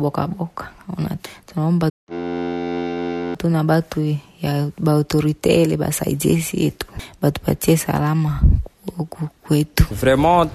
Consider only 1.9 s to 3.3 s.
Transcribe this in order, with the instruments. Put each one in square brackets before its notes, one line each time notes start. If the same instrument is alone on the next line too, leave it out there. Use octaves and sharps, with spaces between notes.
[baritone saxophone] F2